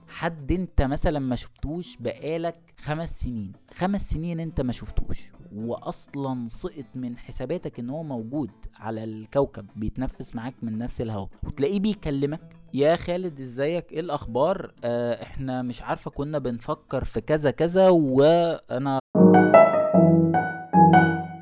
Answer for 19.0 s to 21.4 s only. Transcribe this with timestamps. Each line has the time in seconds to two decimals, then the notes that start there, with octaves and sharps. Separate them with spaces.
19.15 G#2 D#3 F#3
19.34 F#5
19.54 E5
19.73 D#5
19.93 F#2 E3 E5
20.34 F#5
20.73 F#2 E3 G#5
20.93 F#5